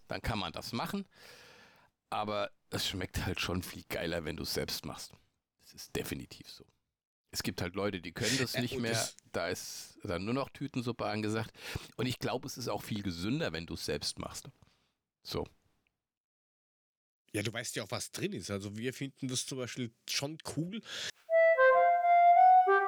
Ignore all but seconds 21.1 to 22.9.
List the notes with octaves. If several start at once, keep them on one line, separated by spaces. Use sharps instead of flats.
E5
C5
F5
F5
F#5
G4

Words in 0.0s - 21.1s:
dann kann man das machen. Aber es schmeckt halt schon viel geiler, wenn du es selbst machst. Das ist definitiv so. Es gibt halt Leute, die können das nicht mehr. Da ist dann nur noch Tütensuppe angesagt. Und ich glaube, es ist auch viel gesünder, wenn du es selbst machst. So. Ja, du weißt ja auch, was drin ist. Also wir finden das zum Beispiel schon cool,